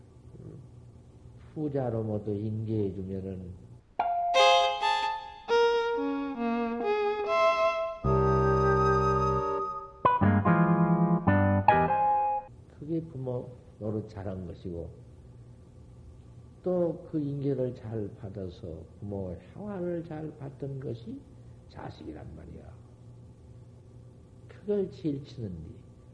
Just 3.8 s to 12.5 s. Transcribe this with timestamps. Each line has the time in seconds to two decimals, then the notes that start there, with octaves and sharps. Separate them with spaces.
3.99 F5
4.34 G#4 C5
4.80 G#4 A5
5.49 A#4
5.96 C#4
6.38 A#3
6.84 G#4
7.27 E5 C6
8.05 C2 D4 G4 A#4 C#5 D#6
10.05 B4
10.21 G2 G3 G#3 A#3
10.45 E3 F3 G#3 F4
11.27 G2 B3 D4
11.68 E2 G4 A#4 B4 D#5 G#5
11.88 C5 G#5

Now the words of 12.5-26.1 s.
그게 부모 노릇 잘한 것이고 또 그 인계를 잘 받아서 부모의 향화를 잘 받던 것이 자식이란 말이야. 그걸 제일 치는데